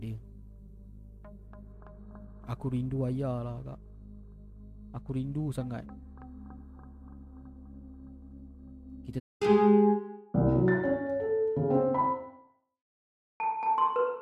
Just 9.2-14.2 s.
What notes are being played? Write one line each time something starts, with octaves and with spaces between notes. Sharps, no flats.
G#3 G4 G#4
C2
F#3
A6
C#4
A4
C#3
C4
B5
A5
A5
C6
B4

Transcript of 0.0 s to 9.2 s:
dia. Aku rindu ayah lah kak. Aku rindu sangat. Kita